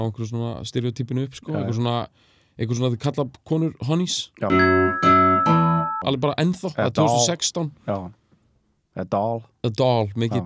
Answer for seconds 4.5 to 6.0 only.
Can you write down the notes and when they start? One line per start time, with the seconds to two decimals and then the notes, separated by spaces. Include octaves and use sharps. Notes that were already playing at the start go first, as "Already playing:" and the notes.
Already playing: F#2 F#3 E6
4.59 G#6
5.02 F#2 F#3 E6
5.46 E2 E3 A5